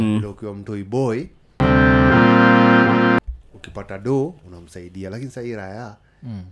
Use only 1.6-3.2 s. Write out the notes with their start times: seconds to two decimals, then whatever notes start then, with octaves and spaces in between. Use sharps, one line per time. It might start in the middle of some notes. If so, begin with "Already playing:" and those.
Already playing: D2 C3 G3
2.11 A#2 G3 C4 F4
2.87 A#2 G3 C4 F4